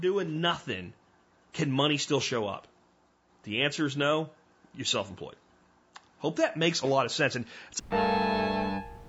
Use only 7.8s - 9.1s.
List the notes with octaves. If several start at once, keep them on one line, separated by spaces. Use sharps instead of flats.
G2 A3 A#4 F5 G#5 A5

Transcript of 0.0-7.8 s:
doing nothing, can money still show up? The answer is no. You're self-employed. Hope that makes a lot of sense. And it's